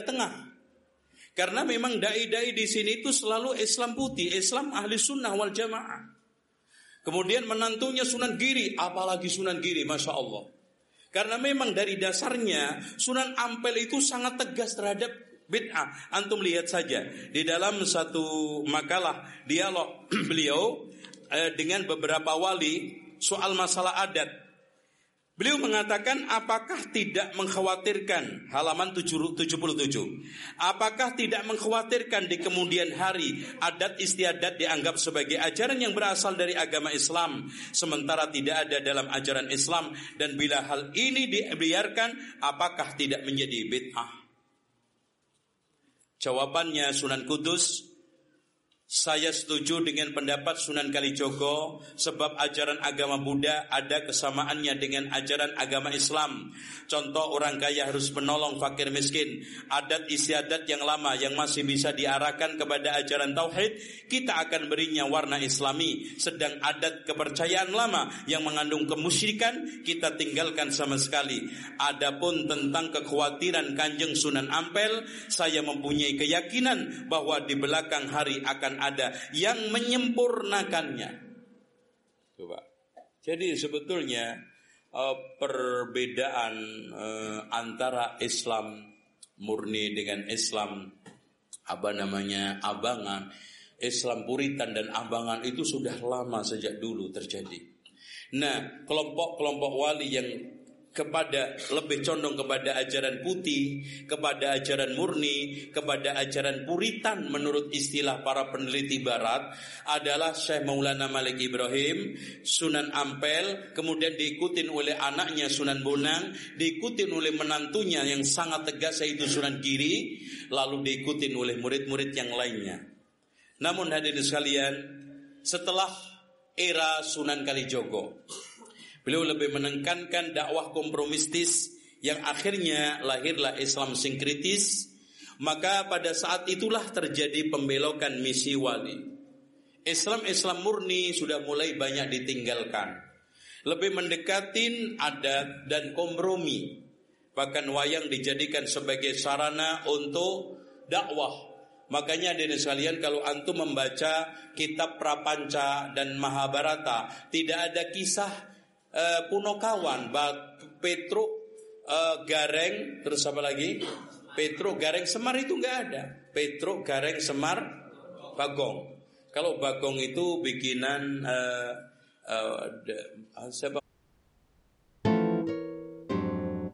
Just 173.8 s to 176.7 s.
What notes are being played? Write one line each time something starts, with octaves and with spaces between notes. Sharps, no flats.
E3 F3 A3 B3 C#4 A4
A#4 C#5
F2 G#2 F#3 D4 G4 C5